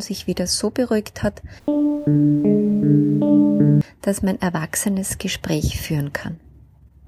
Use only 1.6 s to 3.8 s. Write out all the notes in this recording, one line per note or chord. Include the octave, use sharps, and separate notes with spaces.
D4
D3
G#3
D3
D4
D3